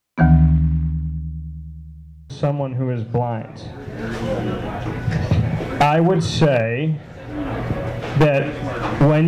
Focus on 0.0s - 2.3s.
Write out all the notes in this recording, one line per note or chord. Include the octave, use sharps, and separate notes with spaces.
D2 D#3 E3 B3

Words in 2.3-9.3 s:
someone who is blind. I would say that when